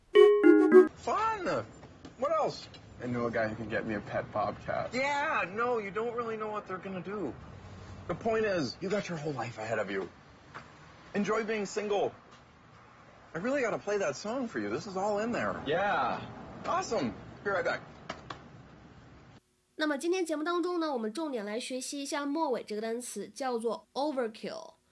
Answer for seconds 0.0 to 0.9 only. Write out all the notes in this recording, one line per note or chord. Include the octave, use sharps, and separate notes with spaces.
F#4 G#4
D#4 F4
F#4
A#3 F#4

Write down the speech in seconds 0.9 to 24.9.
Fun! What else? I knew a guy who could get me a pet bobcat. Yeah, no, you don't really know what they're gonna do. The point is, you got your whole life ahead of you. Enjoy being single. I really gotta play that song for you. This is all in there. Yeah. Awesome. Be right back. 那么今天节目当中呢，我们重点来学习一下末尾这个单词，叫做 overkill，